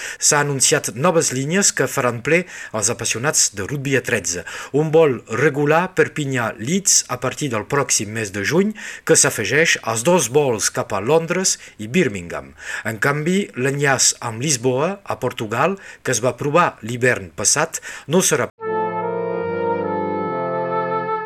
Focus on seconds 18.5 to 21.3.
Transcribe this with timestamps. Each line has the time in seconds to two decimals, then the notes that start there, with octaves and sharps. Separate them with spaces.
18.61 A2 F3 A4
19.02 A#4
19.42 G2 F3
19.84 A4
20.24 C3 F3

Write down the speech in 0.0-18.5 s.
S'ha anunciat noves línies que faran ple als apassionats de rugby a 13. Un vol regular Perpinyà-Leeds a partir del pròxim mes de juny que s'afegeix als dos vols cap a Londres i Birmingham. En canvi, l'enllaç amb Lisboa, a Portugal, que es va provar l'hivern passat, no serà